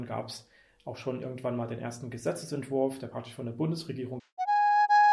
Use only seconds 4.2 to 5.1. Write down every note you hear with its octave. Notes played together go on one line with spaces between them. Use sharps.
F#5
G#5
G#5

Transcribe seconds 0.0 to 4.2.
gab es auch schon irgendwann mal den ersten Gesetzesentwurf, der praktisch von der Bundesregierung